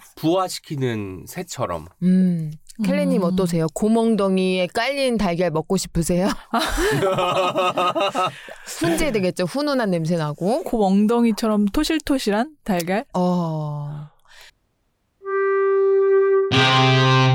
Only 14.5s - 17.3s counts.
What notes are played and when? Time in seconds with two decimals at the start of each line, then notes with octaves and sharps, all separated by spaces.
15.23 G4
16.52 C3 G4 G#4